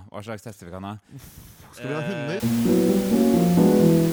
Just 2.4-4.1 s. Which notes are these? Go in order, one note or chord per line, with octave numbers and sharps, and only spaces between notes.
A#2
F#3 B3 E4
G3
A#3 C#4 F#4
F3
G#3 B3 D4 F#4
E3